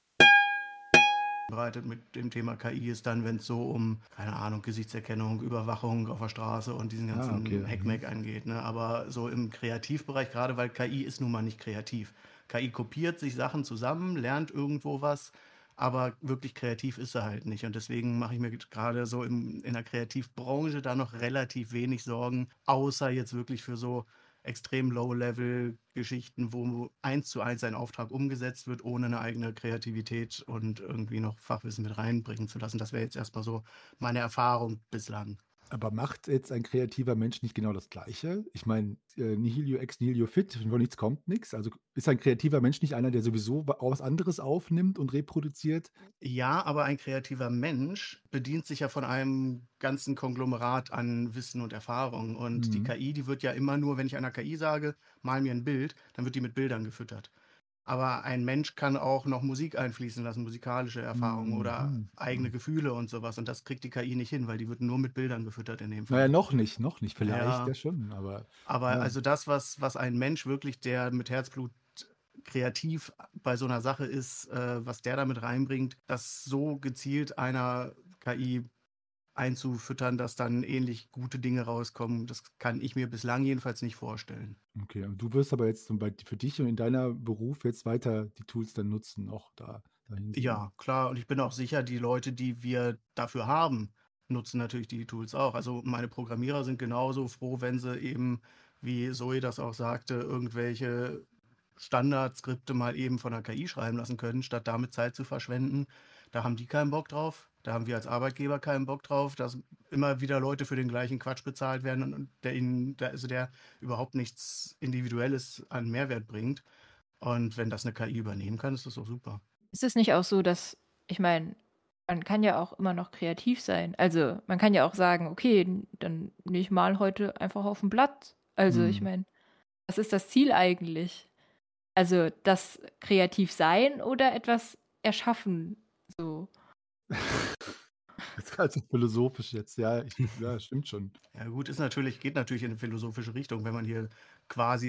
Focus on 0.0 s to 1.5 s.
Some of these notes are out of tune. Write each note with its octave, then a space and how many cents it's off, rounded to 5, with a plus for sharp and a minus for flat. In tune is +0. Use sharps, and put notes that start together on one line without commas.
G#5 -35
G#5 -10